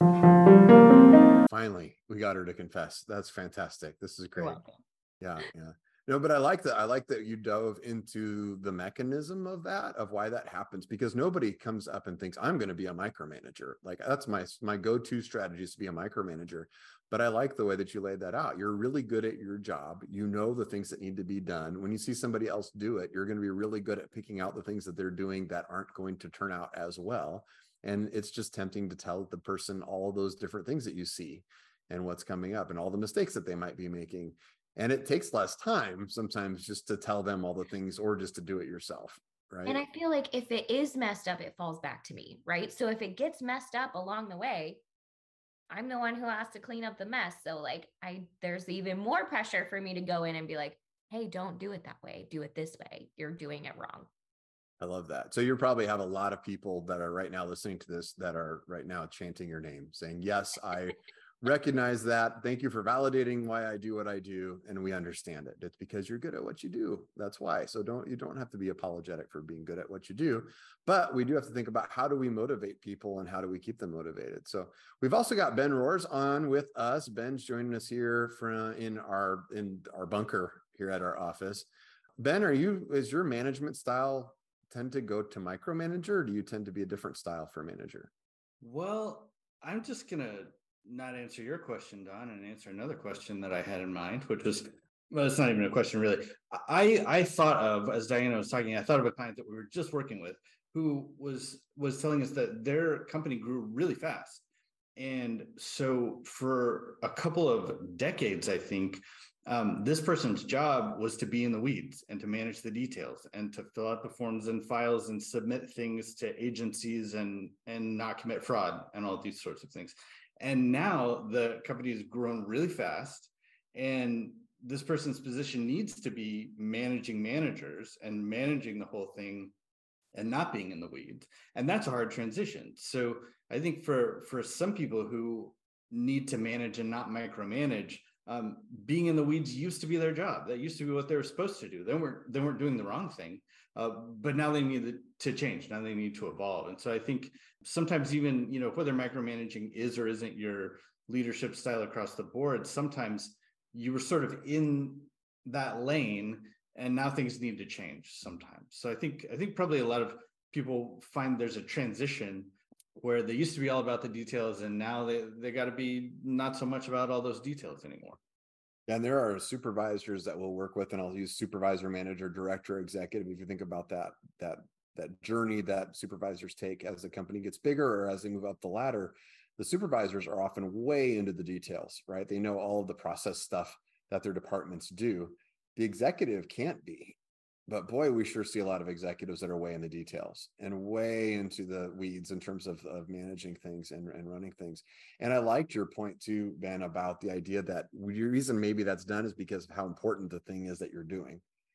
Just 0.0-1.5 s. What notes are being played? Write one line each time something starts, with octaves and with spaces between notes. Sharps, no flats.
F3
F3
G3
A#3
C4
D#4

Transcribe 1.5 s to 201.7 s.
Finally, we got her to confess. That's fantastic. This is great. Yeah. Yeah. No, but I like that. I like that you dove into the mechanism of that, of why that happens, because nobody comes up and thinks I'm going to be a micromanager. Like that's my my go-to strategy is to be a micromanager. But I like the way that you laid that out. You're really good at your job. You know the things that need to be done. When you see somebody else do it, you're going to be really good at picking out the things that they're doing that aren't going to turn out as well. And it's just tempting to tell the person all those different things that you see and what's coming up and all the mistakes that they might be making and it takes less time sometimes just to tell them all the things or just to do it yourself right? And i feel like if it is messed up it falls back to me right? So if it gets messed up along the way i'm the one who has to clean up the mess. So like i there's even more pressure for me to go in and be like hey don't do it that way. Do it this way. You're doing it wrong. I love that. So you probably have a lot of people that are right now listening to this that are right now chanting your name, saying, "Yes, I recognize that. Thank you for validating why I do what I do, and we understand it. It's because you're good at what you do. That's why. So don't you don't have to be apologetic for being good at what you do, but we do have to think about how do we motivate people and how do we keep them motivated. So we've also got Ben Roars on with us. Ben's joining us here from in our in our bunker here at our office. Ben, are you is your management style tend to go to micromanager or do you tend to be a different style for manager? Well, I'm just to not answer your question, Don, and answer another question that I had in mind, which was well, it's not even a question really. I I thought of as Diana was talking, I thought of a client that we were just working with who was was telling us that their company grew really fast. And so for a couple of decades, I think um, this person's job was to be in the weeds and to manage the details and to fill out the forms and files and submit things to agencies and and not commit fraud and all these sorts of things. And now the company has grown really fast, and this person's position needs to be managing managers and managing the whole thing and not being in the weeds. And that's a hard transition. So i think for for some people who need to manage and not micromanage um, being in the weeds used to be their job. That used to be what they were supposed to do. They weren't they weren't doing the wrong thing, uh, but now they need to change. Now they need to evolve. And so I think sometimes even you know whether micromanaging is or isn't your leadership style across the board, sometimes you were sort of in that lane, and now things need to change sometimes. So I think I think probably a lot of people find there's a transition where they used to be all about the details and now they, they got to be not so much about all those details anymore. And there are supervisors that we'll work with and i'll use supervisor manager director executive if you think about that that that journey that supervisors take as the company gets bigger or as they move up the ladder the supervisors are often way into the details right? They know all of the process stuff that their departments do. The executive can't be but boy, we sure see a lot of executives that are way in the details and way into the weeds in terms of, of managing things and, and running things. And I liked your point too, Ben, about the idea that the reason maybe that's done is because of how important the thing is that you're doing.